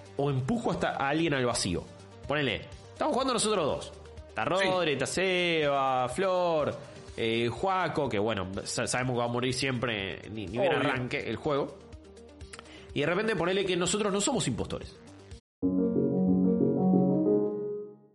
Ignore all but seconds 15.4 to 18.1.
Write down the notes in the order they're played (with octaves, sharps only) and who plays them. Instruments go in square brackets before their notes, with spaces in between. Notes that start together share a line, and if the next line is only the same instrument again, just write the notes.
[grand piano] F#2
A#3
C#3
F#3
F#2
A#3
C#3
F#3
C#3
D#4
G#3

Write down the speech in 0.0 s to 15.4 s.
o empujo hasta a alguien al vacío? Ponele, estamos jugando nosotros dos. Está Rodri, está Seba, Flor, eh, Juaco, que bueno, sabemos que va a morir siempre, ni, ni bien arranque el juego. Y de repente ponele que nosotros no somos impostores.